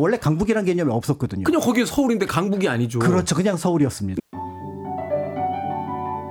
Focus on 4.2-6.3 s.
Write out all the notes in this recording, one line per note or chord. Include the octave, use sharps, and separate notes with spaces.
F#2 A5
D3 G3
F#2 F#5
E5
D3 G3 D5
E5
F#2 F#5
G5
D3 F#3 A3
A5
F#2 B5
A5
A3